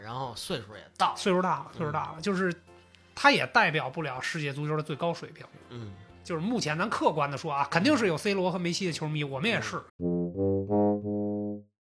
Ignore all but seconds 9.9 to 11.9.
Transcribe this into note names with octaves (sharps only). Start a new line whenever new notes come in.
F2
G2
G#2
G#2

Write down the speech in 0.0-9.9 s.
然后岁数也大，岁数大了，岁数大了，就是他也代表不了世界足球的最高水平。嗯。就是目前咱客观的说啊，肯定是有 C 罗和梅西的球迷，我们也是。